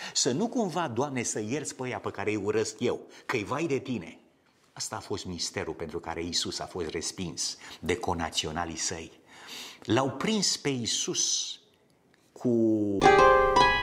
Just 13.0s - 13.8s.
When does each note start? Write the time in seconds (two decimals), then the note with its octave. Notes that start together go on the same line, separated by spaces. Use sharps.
13.02 G4 G#4 D5
13.18 C5
13.56 G#5 B5